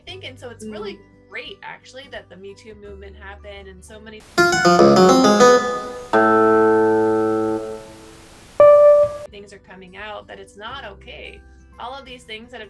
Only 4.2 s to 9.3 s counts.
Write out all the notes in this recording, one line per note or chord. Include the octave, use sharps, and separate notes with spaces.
F4
F#5
F3
C#2
F#3
C4
G#3
B3
A2
D5